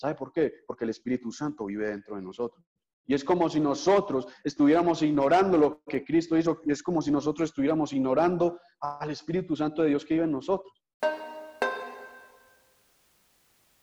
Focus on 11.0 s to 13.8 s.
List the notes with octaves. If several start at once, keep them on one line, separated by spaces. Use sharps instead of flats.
D#4
C5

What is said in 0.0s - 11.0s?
¿Sabe por qué? Porque el Espíritu Santo vive dentro de nosotros. Y es como si nosotros estuviéramos ignorando lo que Cristo hizo, es como si nosotros estuviéramos ignorando al Espíritu Santo de Dios que vive en nosotros.